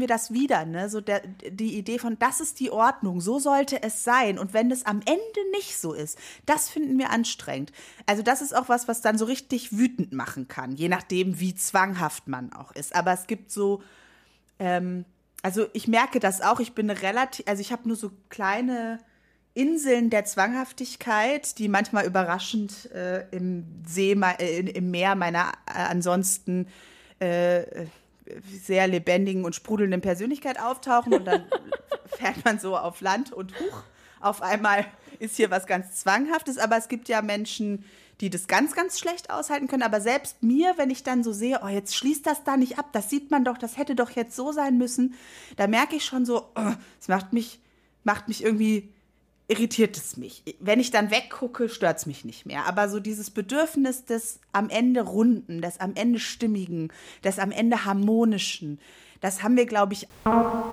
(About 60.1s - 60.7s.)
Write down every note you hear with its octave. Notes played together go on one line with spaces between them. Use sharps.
A3
A#3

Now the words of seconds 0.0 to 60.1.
wir das wieder, ne? So der, die Idee von, das ist die Ordnung, so sollte es sein. Und wenn es am Ende nicht so ist, das finden wir anstrengend. Also das ist auch was, was dann so richtig wütend machen kann, je nachdem, wie zwanghaft man auch ist. Aber es gibt so, ähm, also ich merke das auch, ich bin relativ, also ich habe nur so kleine Inseln der Zwanghaftigkeit, die manchmal überraschend äh, im See, äh, im Meer meiner äh, ansonsten äh, sehr lebendigen und sprudelnden Persönlichkeit auftauchen und dann fährt man so auf Land und huch, auf einmal ist hier was ganz Zwanghaftes. Aber es gibt ja Menschen, die das ganz, ganz schlecht aushalten können. Aber selbst mir, wenn ich dann so sehe, oh, jetzt schließt das da nicht ab, das sieht man doch, das hätte doch jetzt so sein müssen, da merke ich schon so, es oh, macht mich, macht mich irgendwie irritiert es mich. Wenn ich dann weggucke, stört es mich nicht mehr. Aber so dieses Bedürfnis des am Ende Runden, des am Ende Stimmigen, des am Ende Harmonischen, das haben wir, glaube ich,